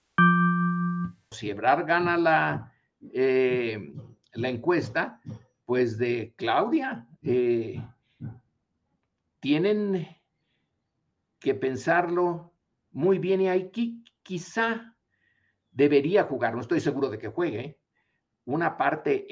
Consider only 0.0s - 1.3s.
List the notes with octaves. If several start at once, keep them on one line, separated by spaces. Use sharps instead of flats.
F3 D6 G6